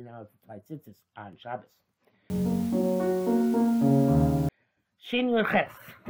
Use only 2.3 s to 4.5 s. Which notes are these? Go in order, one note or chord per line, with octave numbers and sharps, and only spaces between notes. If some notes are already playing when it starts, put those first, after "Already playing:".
Already playing: F#1
A#3
F#3
F#4
A#3
A#3
C#3
D#2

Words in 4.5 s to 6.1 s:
Shin Yerches.